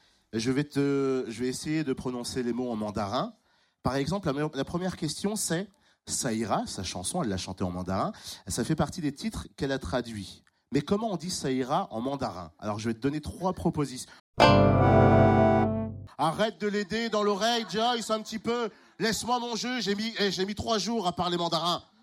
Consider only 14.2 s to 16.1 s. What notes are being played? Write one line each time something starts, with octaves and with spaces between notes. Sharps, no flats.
G1 C3 G3 A#3 D4 C5
A3 E4 G4 F#5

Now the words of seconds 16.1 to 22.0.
Arrête de l'aider dans l'oreille, Joyce, un petit peu. Laisse-moi mon jeu. J'ai mis, eh, j'ai mis trois jours à parler mandarin.